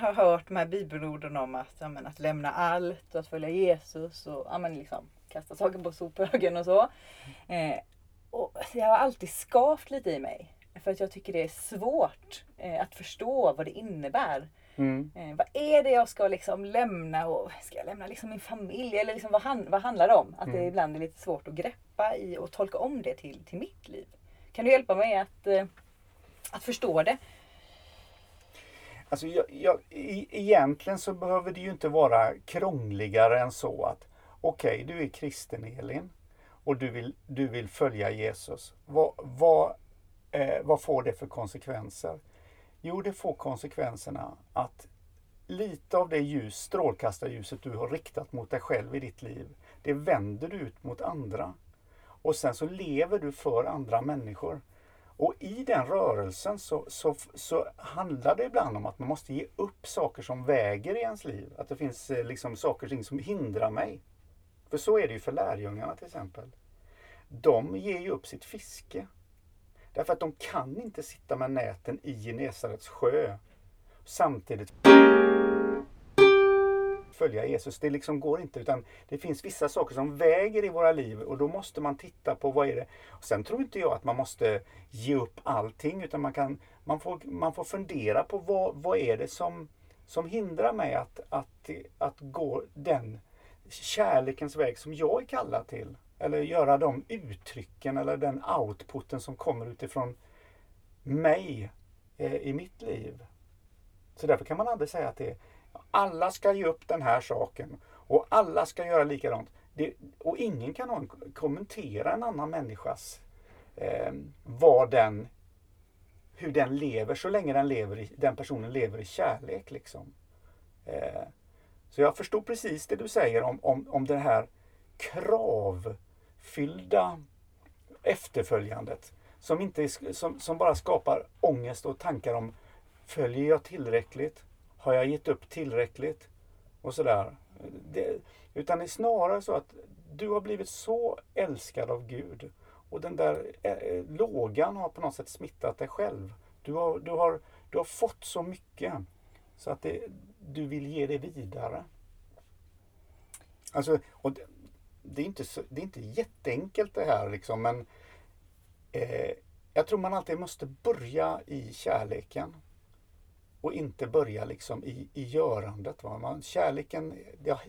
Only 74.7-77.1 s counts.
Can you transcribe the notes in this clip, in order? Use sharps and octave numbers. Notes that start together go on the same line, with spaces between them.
G#3 A#3 C#4 G4
G4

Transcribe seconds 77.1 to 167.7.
följa Jesus. Det liksom går inte utan det finns vissa saker som väger i våra liv och då måste man titta på vad är det. Och sen tror inte jag att man måste ge upp allting utan man, kan, man, får, man får fundera på vad, vad är det som, som hindrar mig att, att, att gå den kärlekens väg som jag är kallad till. Eller göra de uttrycken eller den outputen som kommer utifrån mig eh, i mitt liv. Så därför kan man aldrig säga att det är alla ska ge upp den här saken och alla ska göra likadant. Det, och ingen kan kommentera en annan människas eh, vad den, hur den lever så länge den, lever i, den personen lever i kärlek. Liksom. Eh, så jag förstår precis det du säger om, om, om det här krav fyllda efterföljandet som, inte, som, som bara skapar ångest och tankar om följer jag tillräckligt? Har jag gett upp tillräckligt? Och sådär. Det, utan det är snarare så att du har blivit så älskad av Gud och den där eh, eh lågan har på något sätt smittat dig själv. Du har, du har, du har fått så mycket så att det, du vill ge det vidare. Alltså, och det, det, är inte så, det är inte jätteenkelt det här liksom men eh, jag tror man alltid måste börja i kärleken och inte börja liksom i, i görandet. Va? Man, kärleken, det har,